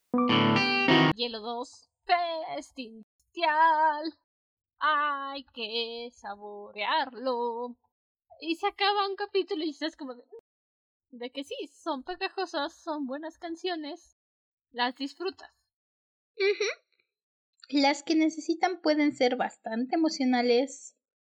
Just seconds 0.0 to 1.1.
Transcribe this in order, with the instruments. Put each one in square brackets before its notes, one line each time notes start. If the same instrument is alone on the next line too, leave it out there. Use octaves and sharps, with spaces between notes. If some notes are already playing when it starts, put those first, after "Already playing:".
[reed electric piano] B3 D6
[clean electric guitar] A2 D3
G4
[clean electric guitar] D#3 E3 D#4 [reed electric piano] C4 E4 F#4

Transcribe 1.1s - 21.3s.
Hielo 2, Festival. Hay que saborearlo. Y se acaba un capítulo y estás como de, que sí, son pegajosas, son buenas canciones, las disfrutas. Las que necesitan pueden ser bastante emocionales,